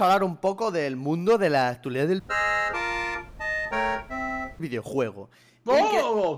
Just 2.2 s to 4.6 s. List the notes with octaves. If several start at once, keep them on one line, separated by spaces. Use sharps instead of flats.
G#4 C5 D#5 E6 F6
F4 A#4 A5 D6
D#5 A5
A3 A#4 C#5 G5 A#5
C4 E5